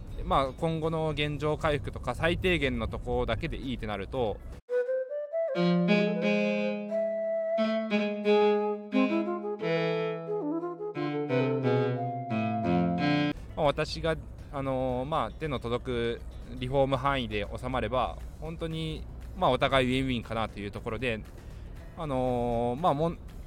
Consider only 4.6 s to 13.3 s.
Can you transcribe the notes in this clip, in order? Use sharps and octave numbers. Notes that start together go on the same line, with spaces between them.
B4
C5
D5
E5
C5
F3 D5
G#3
F4
G#4
A4
B4
G#3 C5
E5
A3
G#3
G#3 G#4
G#3 C4
E4
F4
G#4
E3 A4
B4
A4
G#4
D4
E4
F4
G#4
D3 F4
A4
C3 B4
G#4
A4
B2 G#4
F5
A2
F2
D3